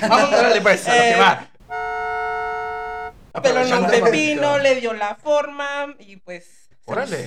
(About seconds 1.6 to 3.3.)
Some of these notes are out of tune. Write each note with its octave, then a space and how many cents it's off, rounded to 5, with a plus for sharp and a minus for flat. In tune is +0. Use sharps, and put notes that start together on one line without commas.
A4 +0 F#5 -35 A#5 +0